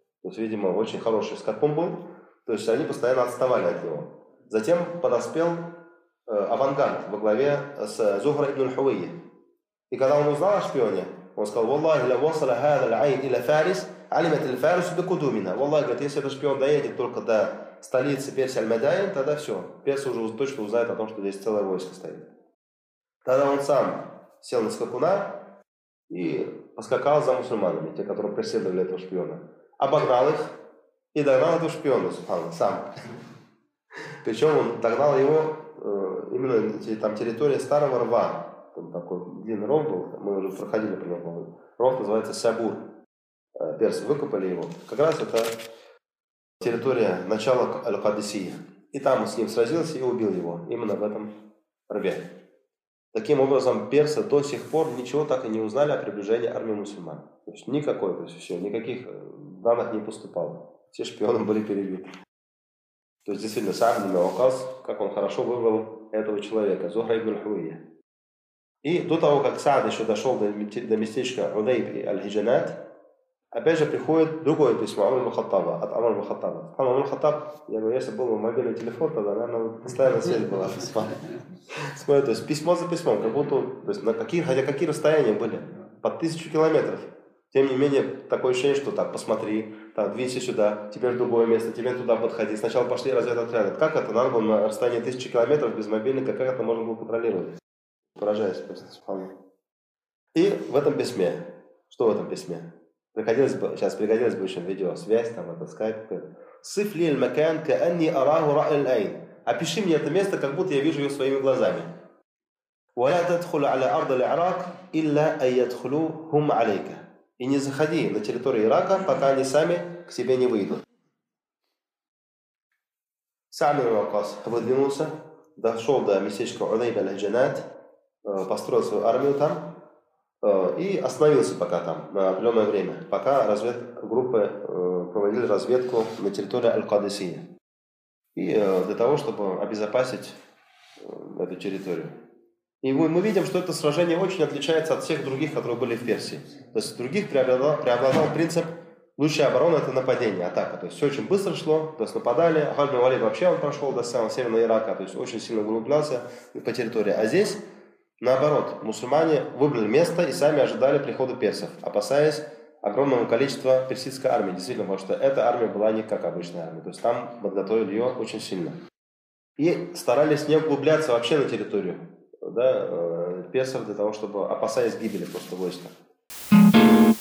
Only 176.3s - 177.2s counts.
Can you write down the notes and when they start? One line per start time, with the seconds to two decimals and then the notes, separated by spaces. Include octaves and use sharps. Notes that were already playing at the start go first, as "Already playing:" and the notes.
176.52 F3 G#3
176.74 A3 A#3 D#4 F4 G#4 A4